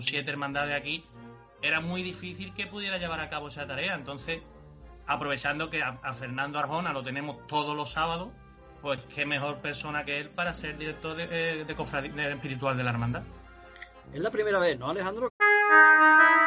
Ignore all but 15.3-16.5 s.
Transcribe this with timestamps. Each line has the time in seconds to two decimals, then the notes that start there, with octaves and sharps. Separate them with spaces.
15.41 G#4
15.70 D#4
16.00 D#4
16.19 E4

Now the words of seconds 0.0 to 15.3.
siete hermandades aquí, era muy difícil que pudiera llevar a cabo esa tarea. Entonces, aprovechando que a, Fernando Arjona lo tenemos todos los sábados, pues qué mejor persona que él para ser director de, eh, de, espiritual de la hermandad. Es la primera vez, ¿no, Alejandro?